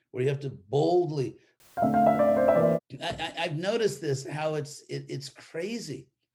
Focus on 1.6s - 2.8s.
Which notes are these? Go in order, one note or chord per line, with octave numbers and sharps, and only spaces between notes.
F5
D3 A3 C4 E5
F5
E5
D5
C5
E5
E3 A#3 D5